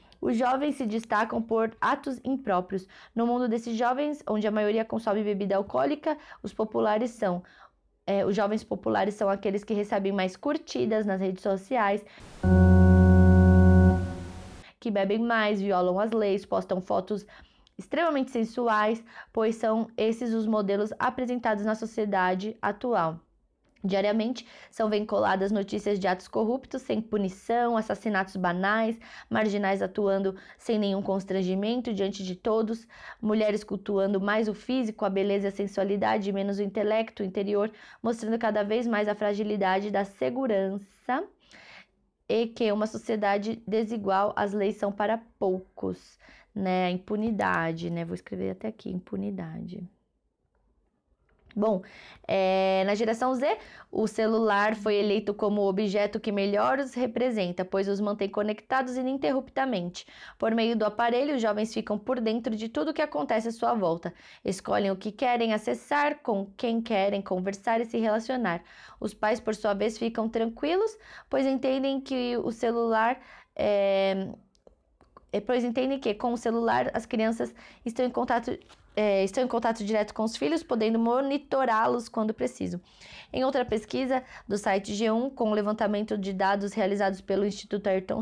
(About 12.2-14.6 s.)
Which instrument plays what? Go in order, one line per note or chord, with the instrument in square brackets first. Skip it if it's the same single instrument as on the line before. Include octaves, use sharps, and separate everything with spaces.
[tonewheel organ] F2 F#3